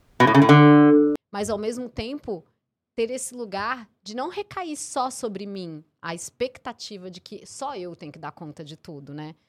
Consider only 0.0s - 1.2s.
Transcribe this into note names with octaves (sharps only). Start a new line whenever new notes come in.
B2
A2
C#3
A2
D3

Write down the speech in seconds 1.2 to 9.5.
mas ao mesmo tempo ter esse lugar de não recair só sobre mim, a expectativa de que só eu tenho que dar conta de tudo, né?